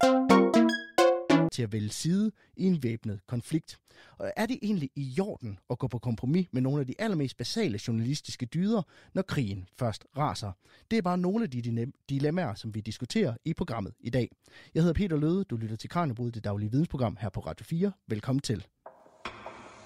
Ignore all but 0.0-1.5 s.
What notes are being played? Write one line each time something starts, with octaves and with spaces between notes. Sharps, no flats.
C4 F5
G3 C4 F4 A#4 C#6
A#3 E4
G#6
F4 C5 C#5 F#5
E3 C#4 D4 E4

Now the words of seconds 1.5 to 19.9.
til at vælge side i en væbnet konflikt? Og er det egentlig i orden at gå på kompromis med nogle af de allermest basale journalistiske dyder, når krigen først raser? Det er bare nogle af de dilemmaer, som vi diskuterer i programmet i dag. Jeg hedder Peter Løde, du lytter til Kranjebrud, det daglige vidensprogram her på Radio 4. Velkommen til.